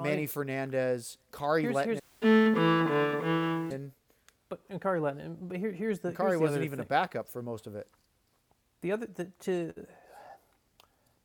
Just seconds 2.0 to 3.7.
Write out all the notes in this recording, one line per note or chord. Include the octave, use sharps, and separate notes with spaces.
A3
E3
D3
E3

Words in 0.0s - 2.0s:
Manny I- Fernandez, Kari Here's- here's-